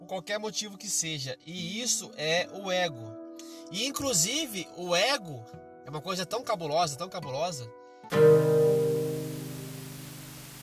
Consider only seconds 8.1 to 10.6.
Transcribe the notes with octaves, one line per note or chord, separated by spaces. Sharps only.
G#2 C3 D#3 G3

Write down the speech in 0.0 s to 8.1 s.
por qualquer motivo que seja. E isso é o ego. E inclusive o ego é uma coisa tão cabulosa, tão cabulosa